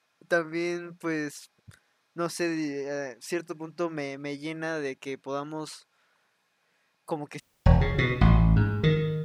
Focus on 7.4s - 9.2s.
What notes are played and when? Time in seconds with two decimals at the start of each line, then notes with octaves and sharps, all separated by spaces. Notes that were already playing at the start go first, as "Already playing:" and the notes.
7.66 E1
7.81 C#3
7.98 B2
8.21 A1
8.56 G#2
8.83 D#3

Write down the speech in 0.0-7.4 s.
también pues no sé, de, eh, cierto punto me, me llena de que podamos como que